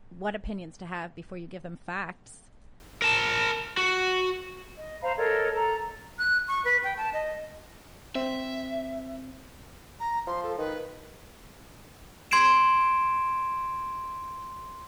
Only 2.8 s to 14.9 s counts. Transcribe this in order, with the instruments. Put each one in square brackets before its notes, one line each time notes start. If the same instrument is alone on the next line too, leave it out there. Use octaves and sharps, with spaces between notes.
[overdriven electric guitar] A#4 A5
F#4
[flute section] D#5
C5 F5 A#5 B5
A4 A#4 C#5 D#5
A4 A#5
[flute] F#6
C#6
B4
G5
A5
D#5
[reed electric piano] C4 [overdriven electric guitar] E5
[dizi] A#5
[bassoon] F3 [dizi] C6
[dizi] A4
[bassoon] D#3 [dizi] B4
[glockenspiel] C6 G#6 C7 D7 E7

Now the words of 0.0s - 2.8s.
what opinions to have before you give them facts